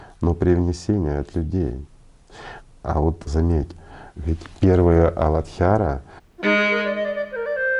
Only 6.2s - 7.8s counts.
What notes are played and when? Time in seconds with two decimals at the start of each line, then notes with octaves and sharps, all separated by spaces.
6.38 F4
6.42 G#3 D#4
6.57 G#4
6.71 A#4
6.84 D5
6.94 D#5
7.04 D5
7.15 D5
7.31 C5
7.36 A#4
7.46 D5
7.56 C5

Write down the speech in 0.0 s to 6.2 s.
но привнесение от людей. А вот заметь, ведь первые Аладхяра,